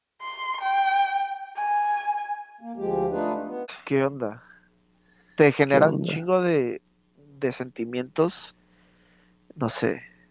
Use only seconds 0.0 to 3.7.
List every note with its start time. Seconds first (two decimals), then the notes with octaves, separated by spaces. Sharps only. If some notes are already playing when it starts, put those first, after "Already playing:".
0.22 C6
0.61 G5
1.57 G#5
2.61 A#3
2.77 D2 F3 G#3 G4
3.11 A3 D4 D#4 F4 B4
3.46 B3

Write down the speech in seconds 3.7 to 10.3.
qué onda. Te genera un chingo de, de sentimientos. No sé.